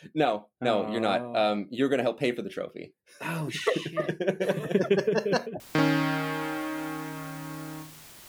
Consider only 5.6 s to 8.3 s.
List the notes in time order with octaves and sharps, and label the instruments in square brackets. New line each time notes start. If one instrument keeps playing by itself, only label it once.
[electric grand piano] D#3 C#4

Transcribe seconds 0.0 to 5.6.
No, no, you're not. Oh. Um, you're going to help pay for the trophy. Oh, shit.